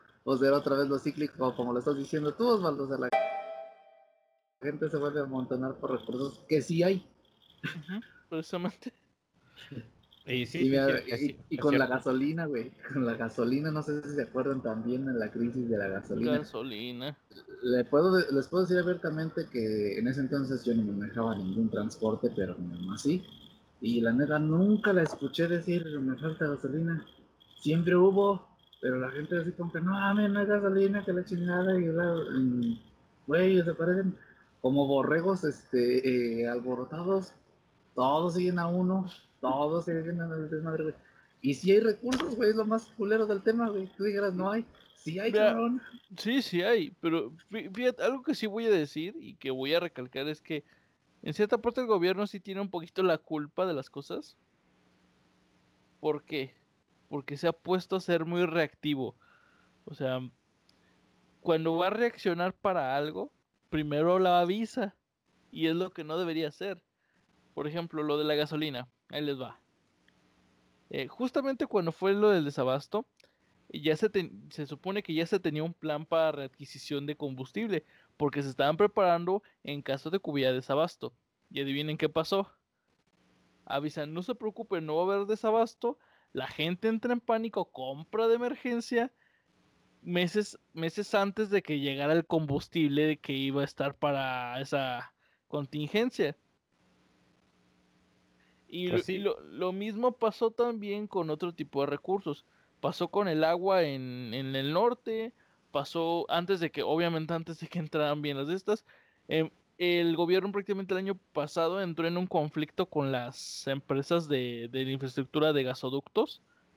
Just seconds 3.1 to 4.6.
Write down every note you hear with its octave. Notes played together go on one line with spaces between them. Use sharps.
D#5 E5 G5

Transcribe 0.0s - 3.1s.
pues ver otra vez lo cíclico, como lo estás diciendo tú, Osvaldo, o sea, la